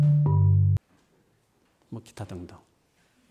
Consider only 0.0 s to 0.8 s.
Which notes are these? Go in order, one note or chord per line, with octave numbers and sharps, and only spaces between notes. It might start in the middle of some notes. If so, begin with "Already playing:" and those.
Already playing: D3
G2